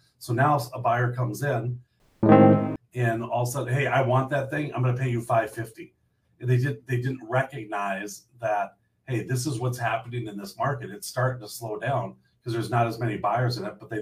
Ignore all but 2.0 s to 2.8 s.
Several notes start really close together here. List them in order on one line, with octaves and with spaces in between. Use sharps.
A2 G#3 D#3 C4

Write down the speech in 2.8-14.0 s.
and all of a sudden, hey, I want that thing. I'm going to pay you 550. And they did they didn't recognize that hey, this is what's happening in this market. It's starting to slow down because there's not as many buyers in it, but they